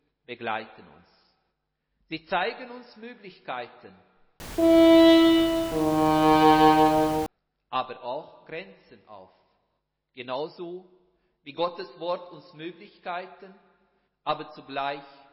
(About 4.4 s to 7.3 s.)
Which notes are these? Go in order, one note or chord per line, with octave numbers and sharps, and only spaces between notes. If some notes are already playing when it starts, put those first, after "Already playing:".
E4
D#3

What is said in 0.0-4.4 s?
begleiten uns. Sie zeigen uns Möglichkeiten,